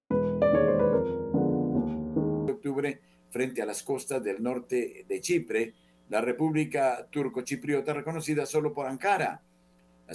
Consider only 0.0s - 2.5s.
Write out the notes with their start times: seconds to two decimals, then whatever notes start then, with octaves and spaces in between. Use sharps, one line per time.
0.10 E1 B4
0.42 D5
0.52 D#2 D#3 G#3 C#5
0.68 C5
0.79 B4
0.93 F2 A#4
1.33 D3 F3 G#3 B3
1.75 D#2
2.16 D#3 G#3